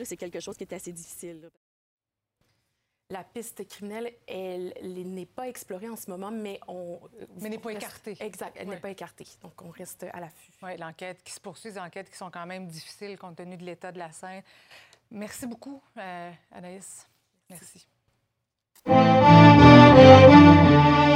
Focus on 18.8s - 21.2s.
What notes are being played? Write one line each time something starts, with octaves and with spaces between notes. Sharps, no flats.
A2 E3 C4
A2 E3 D4
E2 B2 D4
G2 D3 C4
F#2 E3 D4
E2 D3 D4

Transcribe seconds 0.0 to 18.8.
c'est quelque chose qui est assez difficile. là. La piste criminelle, elle, elle n'est pas explorée en ce moment, mais on... Mais n'est pas reste- écartée. Exact, elle Ouais. n'est pas écartée. Donc, on reste à l'affût. Oui, l'enquête qui se poursuit, des enquêtes qui sont quand même difficiles compte tenu de l'état de la scène. Merci beaucoup, euh, Anaïs. Merci.